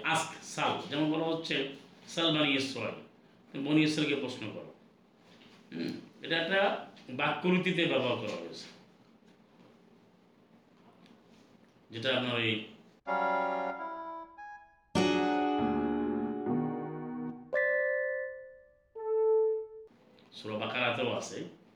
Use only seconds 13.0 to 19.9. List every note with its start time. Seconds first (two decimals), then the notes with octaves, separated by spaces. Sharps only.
13.07 F#3 G3 C#4 F5
13.79 E4
14.38 G#5
14.95 F3 F#3 D4 F#4 G#4
15.58 D2 A#2
16.46 B2 D#3
17.53 C5 D5 A6 B6
18.96 A4